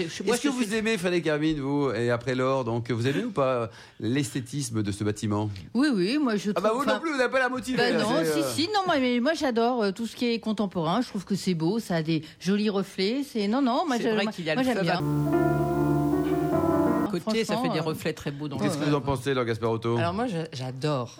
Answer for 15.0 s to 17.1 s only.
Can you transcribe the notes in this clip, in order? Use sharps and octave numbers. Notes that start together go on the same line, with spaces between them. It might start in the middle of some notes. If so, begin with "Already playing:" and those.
Already playing: D2 D3 F4
E4
D2 F4
F4
D3
F4
D#3 F#4
F4
F#2 E4
D4
A#3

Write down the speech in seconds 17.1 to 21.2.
à côté, ça fait des euh, reflets très beaux Qu'est-ce que vous en pensez, Laure Gasparotto Alors moi, j'adore.